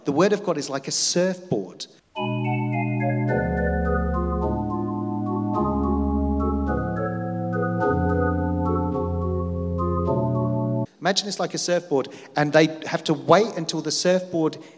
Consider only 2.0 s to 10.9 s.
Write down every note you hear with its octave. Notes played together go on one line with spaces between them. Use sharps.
B2 G#3 D4 G#5 B5
F#5 A5
F5 G#5
C#5 F5
D2 C#3 F3 B3 B4 D5
B4 D5
G#4 B4
F4 G#4
A2 G#3 B3 D4
F4
F#4
D2 C#3 G#3 C#4 F4 G#4
F#4
F#4 A4
A2 F3 B3 G#4 B4
A4 C#5
G#4 B4
F2 C#3 F3 B3 D4 G#4 B4
G#4 B4
F#4 A4
F2 C#3 F3 F#4
F#4
F4 G#4
B2 F#3 A3 D4
F#4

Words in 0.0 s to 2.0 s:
The word of God is like a surfboard.